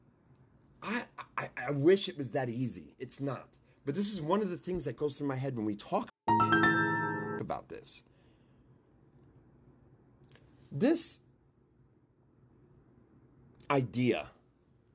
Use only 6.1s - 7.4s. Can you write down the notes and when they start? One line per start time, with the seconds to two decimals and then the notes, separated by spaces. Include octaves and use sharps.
6.27 A2 A#5
6.40 E6
6.51 E3 G6
6.63 A6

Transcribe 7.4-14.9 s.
about this. This idea